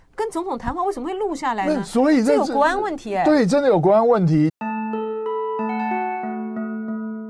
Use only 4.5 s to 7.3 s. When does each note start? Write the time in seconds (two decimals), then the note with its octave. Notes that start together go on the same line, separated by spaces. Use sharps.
4.61 A3 A5
4.93 A4
5.26 A4 B5
5.59 A3 A5
5.69 F#5
5.80 A5
5.91 F#4 F#5
6.23 A3
6.57 A3
6.88 A3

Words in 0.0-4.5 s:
跟总统谈话为什么会录下来呢？所以这有国安问题哎、欸，对，真的有国安问题。